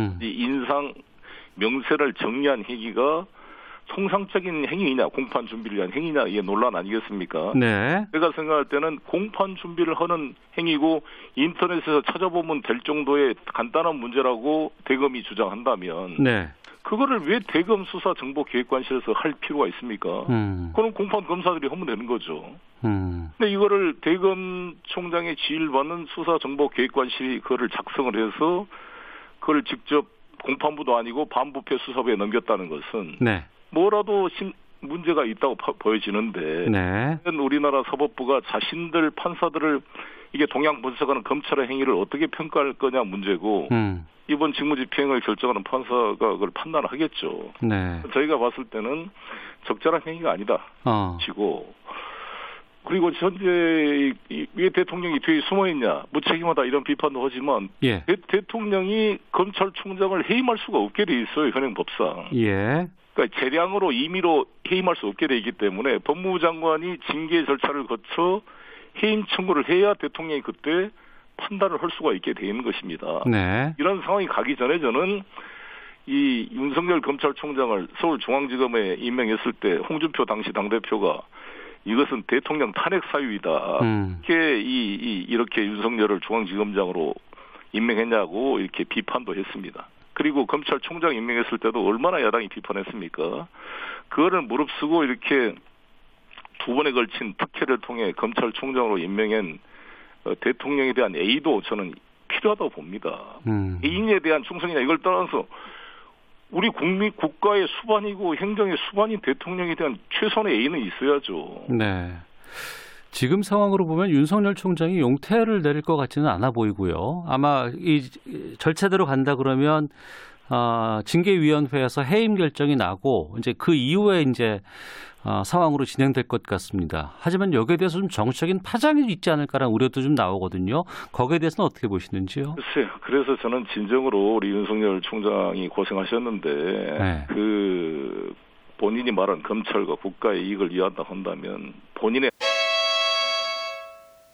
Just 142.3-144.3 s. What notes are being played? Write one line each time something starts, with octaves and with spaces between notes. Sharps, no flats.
C#5 E5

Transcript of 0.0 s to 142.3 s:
음. 가지 인상 명세를 정리한 얘기가 통상적인 행위이냐, 공판 준비를 위한 행위냐, 이게 논란 아니겠습니까? 네. 제가 생각할 때는 공판 준비를 하는 행위고 인터넷에서 찾아보면 될 정도의 간단한 문제라고 대검이 주장한다면 네. 그거를 왜 대검 수사 정보 기획관실에서 할 필요가 있습니까? 음. 그럼 공판 검사들이 하면 되는 거죠. 음. 근데 이거를 대검 총장의 지휘를 받는 수사 정보 기획관실이 그거를 작성을 해서 그걸 직접 공판부도 아니고 반부패 수사부에 넘겼다는 것은 네. 뭐라도 심, 문제가 있다고 파- 보여지는데 네. 우리나라 사법부가 자신들 판사들을 이게 동양 분석하는 검찰의 행위를 어떻게 평가할 거냐 문제고 음. 이번 직무집행을 결정하는 판사가 그걸 판단을 하겠죠. 네. 저희가 봤을 때는 적절한 행위가 아니다. 어. 치고 그리고 현재 왜 대통령이 뒤에 숨어 있냐 무책임하다 이런 비판도 하지만 예. 대, 통령이 검찰총장을 해임할 수가 없게 돼 있어요 현행 법상. 예. 그러니까 재량으로 임의로 해임할 수 없게 돼 있기 때문에 법무부 장관이 징계 절차를 거쳐 해임 청구를 해야 대통령이 그때 판단을 할 수가 있게 돼 있는 것입니다. 네. 이런 상황이 가기 전에 저는 이 윤석열 검찰총장을 서울중앙지검에 임명했을 때 홍준표 당시 당대표가 이것은 대통령 탄핵 사유이다. 음. 이렇게 이, 이 이렇게 윤석열을 중앙지검장으로 임명했냐고 이렇게 비판도 했습니다. 그리고 검찰총장 임명했을 때도 얼마나 야당이 비판했습니까? 그거를 무릅쓰고 이렇게 두 번에 걸친 특혜를 통해 검찰총장으로 임명한 어, 대통령에 대한 A도 저는 필요하다고 봅니다. 음. 개인에 대한 충성이나 이걸 떠나서 우리 국민 국가의 수반이고 행정의 수반인 대통령에 대한 최선의 A는 있어야죠. 네. 지금 상황으로 보면 윤석열 총장이 용태를 내릴 것 같지는 않아 보이고요. 아마 이 절차대로 간다 그러면 어, 징계위원회에서 해임 결정이 나고 이제 그 이후에 이제 어, 상황으로 진행될 것 같습니다. 하지만 여기에 대해서 좀 정치적인 파장이 있지 않을까라는 우려도 좀 나오거든요. 거기에 대해서는 어떻게 보시는지요? 글쎄요. 그래서 저는 진정으로 우리 윤석열 총장이 고생하셨는데 네. 그 본인이 말한 검찰과 국가의 이익을 위한다 한다면 본인의